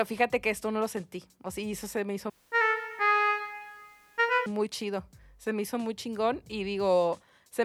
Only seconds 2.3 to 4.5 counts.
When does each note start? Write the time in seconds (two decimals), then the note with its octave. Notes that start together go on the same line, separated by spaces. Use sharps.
2.53 A#4
2.61 A4
3.00 G#4
4.19 A#4
4.30 B4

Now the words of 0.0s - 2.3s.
fíjate que esto no lo sentí. O sea, y eso se me hizo